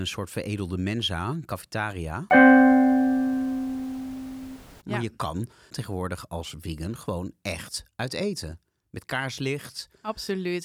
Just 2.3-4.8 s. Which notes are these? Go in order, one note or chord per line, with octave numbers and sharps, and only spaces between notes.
C4 C5 D5 F#5